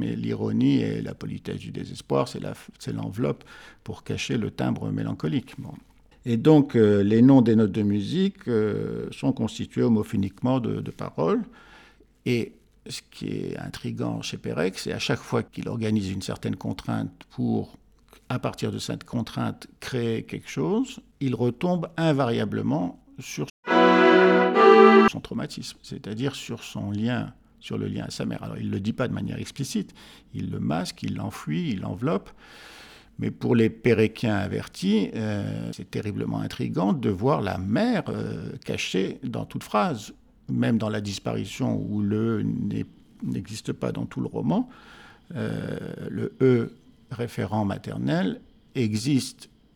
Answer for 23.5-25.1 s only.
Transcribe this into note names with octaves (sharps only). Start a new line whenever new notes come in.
F#3 B3 E4 B4
A3 E4 G4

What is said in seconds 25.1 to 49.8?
son traumatisme, c'est-à-dire sur son lien, sur le lien à sa mère. Alors il ne le dit pas de manière explicite, il le masque, il l'enfuit, il l'enveloppe, Mais pour les péréquiens avertis, c'est terriblement intrigant de voir la mer cachée dans toute phrase, même dans la disparition où le n'existe pas dans tout le roman. le E référent maternel existe